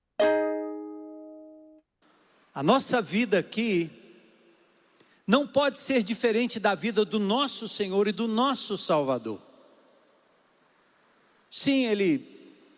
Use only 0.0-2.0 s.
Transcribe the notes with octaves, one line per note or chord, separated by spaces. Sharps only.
D#4 G#4 D#5